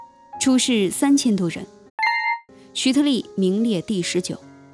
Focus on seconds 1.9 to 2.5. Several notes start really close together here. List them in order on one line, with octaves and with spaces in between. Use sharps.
A5 C7 A#5